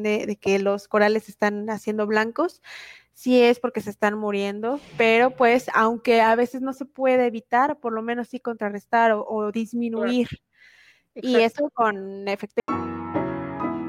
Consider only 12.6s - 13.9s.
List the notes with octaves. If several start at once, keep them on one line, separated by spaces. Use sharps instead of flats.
F#2 E3 B3 C#6 E6
E2 C#3 F#3 C#4 E4
G#2 E3 B3 E4 B5 D#6